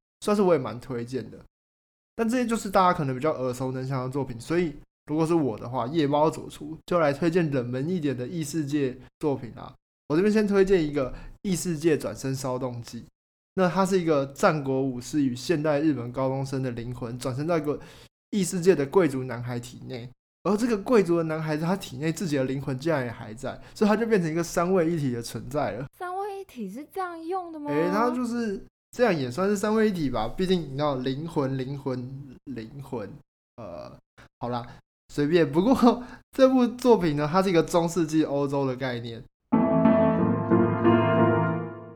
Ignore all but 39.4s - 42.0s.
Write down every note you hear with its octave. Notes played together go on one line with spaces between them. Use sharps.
F2 E3 A3
F2 E3 A3
A2 F3 A#3 F4
A2 F3 A#3 F4
A2 E3 A#3 F4 A#4
A2 E3 A#3 F4 A#4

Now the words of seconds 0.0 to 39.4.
算是我也蛮推荐的。但这些就是大家可能比较耳熟能详的作品，所以如果是我的话，夜猫走出就来推荐冷门一点的异世界作品啊。我这边先推荐一个异世界转身骚动记。那它是一个战国武士与现代日本高中生的灵魂转身在一个异世界的贵族男孩体内，而这个贵族的男孩子他体内自己的灵魂竟然也还在，所以他就变成一个三位一体的存在了。三位一体是这样用的吗？诶，他就是这样也算是三位一体吧，毕竟你知道灵魂、灵魂、灵魂，呃，好啦，随便。不过 这部作品呢，它是一个中世纪欧洲的概念，